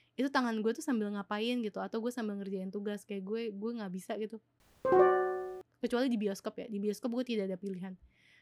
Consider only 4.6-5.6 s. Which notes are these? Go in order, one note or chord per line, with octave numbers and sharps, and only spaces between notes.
C5
F#4
D5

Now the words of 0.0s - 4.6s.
itu tangan gue tuh sambil ngapain gitu atau gue sambil ngerjain tugas. Kayak gue gue nggak bisa gitu.